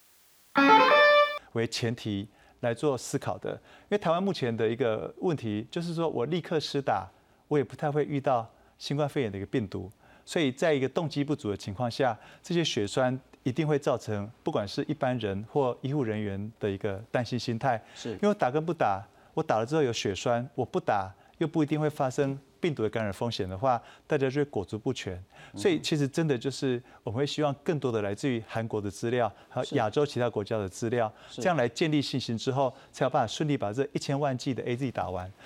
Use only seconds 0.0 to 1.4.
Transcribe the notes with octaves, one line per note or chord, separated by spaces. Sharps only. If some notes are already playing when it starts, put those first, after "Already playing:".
C#4
A4
C5
D5